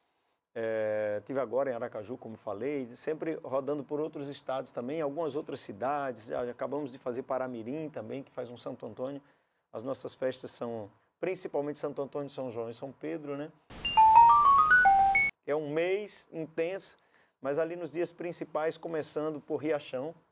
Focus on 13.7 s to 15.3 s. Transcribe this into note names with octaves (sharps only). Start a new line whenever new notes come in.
F7
A5
A#5
D6
C#6
D#6
F#6
G5
G5
C#7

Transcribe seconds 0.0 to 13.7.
É, tive agora em Aracaju, como falei, sempre rodando por outros estados também, algumas outras cidades. Já acabamos de fazer Paramirim também, que faz um Santo Antônio. As nossas festas são principalmente Santo Antônio, São João e São Pedro, né?